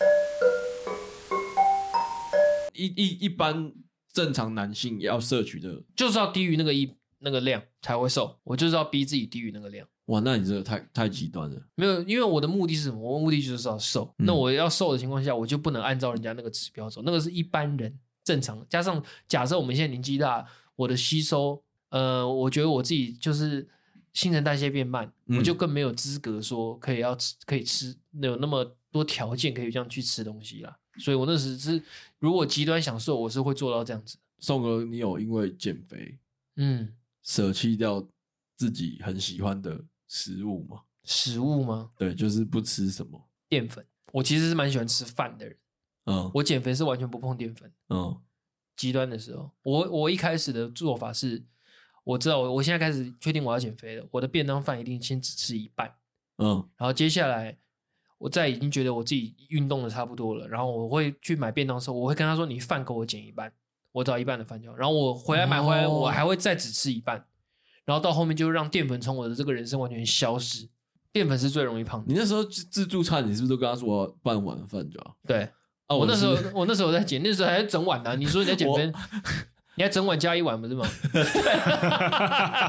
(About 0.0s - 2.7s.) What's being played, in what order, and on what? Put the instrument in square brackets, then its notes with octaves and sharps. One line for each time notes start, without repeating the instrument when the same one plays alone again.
[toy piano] D5
B4
G#4
G4
G5
A#5
D5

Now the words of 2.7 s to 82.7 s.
一一一般正常男性也要摄取的，就是要低于那个一那个量才会瘦。我就是要逼自己低于那个量。哇，那你这个太太极端了。没有，因为我的目的是什么？我的目的就是要瘦。嗯。那我要瘦的情况下，我就不能按照人家那个指标走。那个是一般人正常，加上假设我们现在年纪大。我的吸收，呃，我觉得我自己就是新陈代谢变慢，嗯、我就更没有资格说可以要吃，可以吃，有那么多条件可以这样去吃东西啦。所以我那时是，如果极端享受，我是会做到这样子。宋哥，你有因为减肥，嗯，舍弃掉自己很喜欢的食物吗？食物吗？对，就是不吃什么淀粉。我其实是蛮喜欢吃饭的人，嗯，我减肥是完全不碰淀粉，嗯。极端的时候，我我一开始的做法是，我知道我我现在开始确定我要减肥了，我的便当饭一定先只吃一半，嗯，然后接下来我在已经觉得我自己运动的差不多了，然后我会去买便当的时候，我会跟他说：“你饭给我减一半，我找一半的饭就好。”然后我回来买回来，我还会再只吃一半，然后到后面就让淀粉从我的这个人生完全消失。淀粉是最容易胖的。你那时候自助餐，你是不是都跟他说半碗饭就好？对。哦，我那时候我那时候在减，那时候还在整碗呢、啊。你说你在减肥，你还整碗加一碗不是吗？